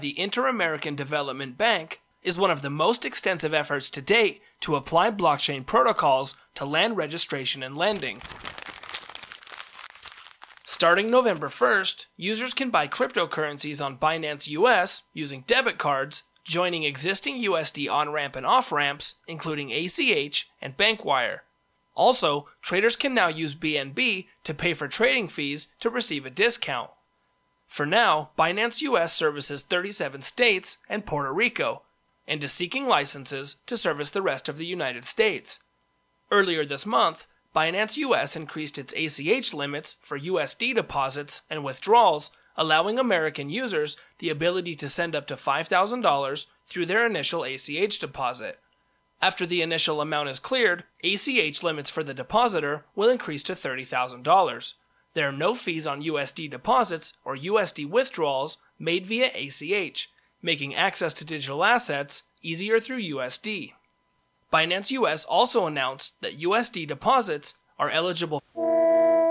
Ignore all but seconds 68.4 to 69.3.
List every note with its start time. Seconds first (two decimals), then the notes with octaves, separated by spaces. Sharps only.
68.57 A#2 E4
68.88 A#2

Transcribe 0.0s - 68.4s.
the Inter American Development Bank, is one of the most extensive efforts to date to apply blockchain protocols to land registration and lending. Starting November 1st, users can buy cryptocurrencies on Binance US using debit cards, joining existing USD on ramp and off ramps, including ACH and Bankwire. Also, traders can now use BNB to pay for trading fees to receive a discount. For now, Binance US services 37 states and Puerto Rico, and is seeking licenses to service the rest of the United States. Earlier this month, Binance US increased its ACH limits for USD deposits and withdrawals, allowing American users the ability to send up to $5,000 through their initial ACH deposit. After the initial amount is cleared, ACH limits for the depositor will increase to $30,000. There are no fees on USD deposits or USD withdrawals made via ACH, making access to digital assets easier through USD. Binance US also announced that USD deposits are eligible